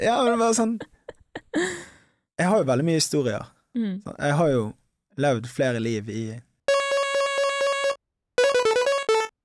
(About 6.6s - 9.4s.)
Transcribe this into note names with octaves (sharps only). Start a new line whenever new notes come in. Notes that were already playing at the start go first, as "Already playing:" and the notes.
C#5
B4
C#5
B4
A4
B4
C#5
A4